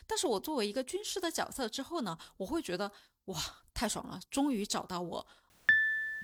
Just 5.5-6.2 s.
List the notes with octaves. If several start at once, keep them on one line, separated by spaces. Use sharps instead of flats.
A6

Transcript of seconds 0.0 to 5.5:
但是我作为一个军师的角色之后呢，我会觉得哇太爽了，终于找到我。